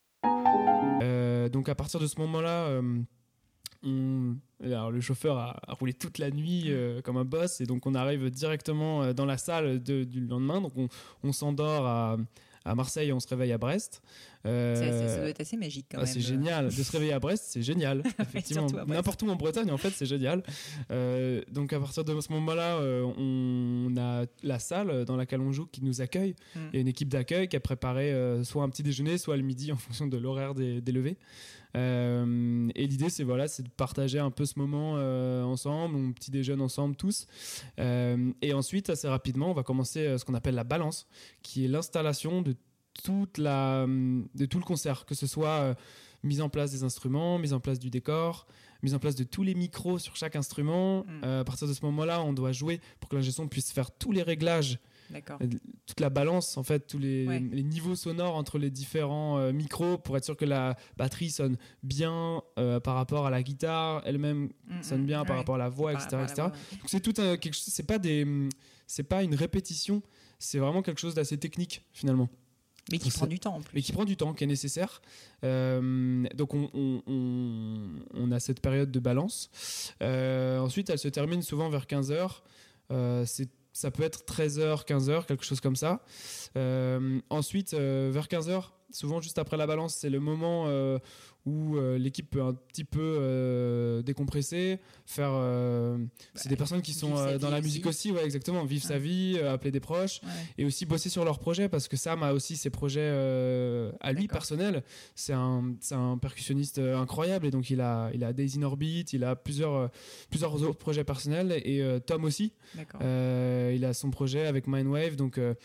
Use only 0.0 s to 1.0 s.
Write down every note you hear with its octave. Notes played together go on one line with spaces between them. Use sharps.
B3 G#5 A#5
G5 A5
G#3
F5 G5
C#3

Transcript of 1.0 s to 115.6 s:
donc à partir de ce moment-là, alors, le chauffeur a, roulé toute la nuit comme un boss, et donc on arrive directement dans la salle du lendemain. Donc on, on s'endort à à Marseille, on se réveille à Brest. Euh, ça, doit être assez magique quand ah, C'est génial. De se réveiller à Brest, c'est génial. Effectivement. N'importe où en Bretagne, en fait, c'est génial. Euh, donc à partir de ce moment-là, euh, on a la salle dans laquelle on joue qui nous accueille. Hmm. Il y a une équipe d'accueil qui a préparé soit un petit déjeuner, soit le midi en fonction de l'horaire des, des, levées. Et l'idée, c'est voilà, c'est de partager un peu ce moment ensemble, un petit déjeuner ensemble tous. et ensuite, assez rapidement, on va commencer ce qu'on appelle la balance, qui est l'installation de toute la, de tout le concert, que ce soit euh, mise en place des instruments, mise en place du décor, mise en place de tous les micros sur chaque instrument. Mm. Euh, à partir de ce moment-là, on doit jouer pour que l'ingé son puisse faire tous les réglages, euh, toute la balance, en fait, tous les, niveaux sonores entre les différents micros pour être sûr que la batterie sonne bien par rapport à la guitare, elle-même mm, sonne mm. bien par rapport à la voix, etc. etc. Donc c'est tout quelque chose, c'est pas des, c'est pas une répétition, c'est vraiment quelque chose d'assez technique finalement. Mais qui prend du temps en plus. Mais qui prend du temps, qui est nécessaire. Euh, donc on, on, on, a cette période de balance. Euh, ensuite, elle se termine souvent vers 15h. Euh, c'est ça peut être 13h, 15h, quelque chose comme ça. Euh, ensuite, euh, vers 15h, souvent juste après la balance, c'est le moment euh, où euh, l'équipe peut un petit peu euh, décompresser, faire. c'est bah, des personnes qui sont dans la musique aussi, ouais, exactement, vivre sa vie, appeler des proches, et aussi bosser sur leurs projets parce que Sam a aussi ses projets à lui personnels. C'est un, un percussionniste incroyable et donc il a, il a Daisy in Orbit, il a plusieurs, plusieurs autres projets personnels et Tom aussi. il a son projet avec Mindwave, donc